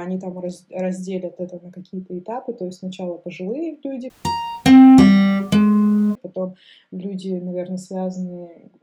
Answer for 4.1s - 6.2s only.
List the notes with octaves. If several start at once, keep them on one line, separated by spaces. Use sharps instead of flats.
A#5
C4
G3
G#3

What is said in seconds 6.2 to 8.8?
потом люди, наверное, связанные,